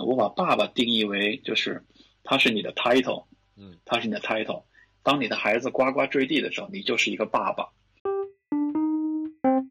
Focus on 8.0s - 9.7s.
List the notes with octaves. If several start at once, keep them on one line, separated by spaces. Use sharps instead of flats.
G4
D4
D#4
C4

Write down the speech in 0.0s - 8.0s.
我把爸爸定义为就是 他是你的 title，嗯他是你的 title。当你的孩子呱呱坠地的时候，你就是一个爸爸。